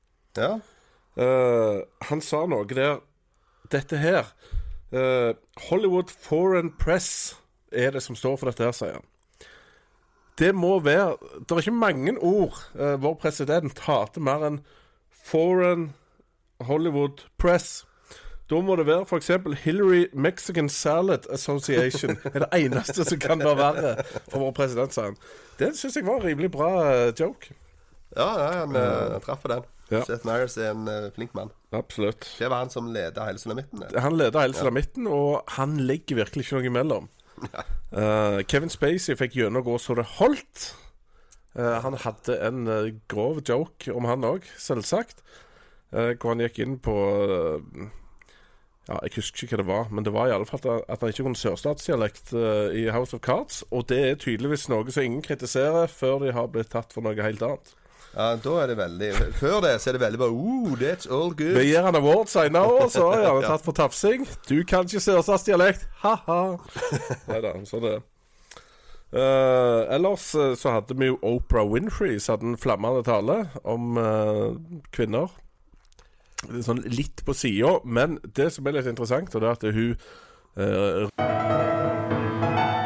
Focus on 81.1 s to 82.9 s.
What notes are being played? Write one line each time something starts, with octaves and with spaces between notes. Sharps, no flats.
A2 E3 D#5 F#5
E5
E5
A2 E3 D#5
E5
E5
A2 E3
A2 E3
A2 E3 E5 G#5
F#5 A5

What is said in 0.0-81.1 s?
Ja. Uh, han sa noe der Dette her uh, Hollywood Foreign Press er det som står for dette her, sier han. Det må være Det er ikke mange ord uh, vår president hater mer enn Foreign Hollywood Press. Da må det være f.eks. Hillary Mexican Salad Association. er det eneste som kan være verre for vår president, sa han. Det syns jeg var en rimelig bra eh, joke. Ja, ja han, uh, traff på den. Ja. Seth Myers er en uh, flink mann. Absolutt. Det var han som leda hele sulamitten. Han leder hele sulamitten, og han legger virkelig ikke noe imellom. Eh, Kevin Spacey fikk gjennomgå så det holdt. Eh, han hadde en uh, grov joke om han òg, selvsagt. Uh, hvor han gikk inn på Ja, jeg husker ikke hva det var, men det var i alle fall at, at han ikke kunne sørstatsdialekt i House of Cards. Og det er tydeligvis noe som ingen kritiserer før de har blitt tatt for noe helt annet. Ja, da er det veldig Før det så er det veldig bare Oh, that's all good. Vi gir han award senere år, så er han tatt for tafsing. Du kan ikke sørstatsdialekt, ha-ha. Nei da, sånn er det. Eh, ellers eh, så hadde vi jo Oprah Winfrey som hadde en flammende tale om uh, kvinner. Er Sånn litt på sida, men det som er litt interessant, og det er at hun uh,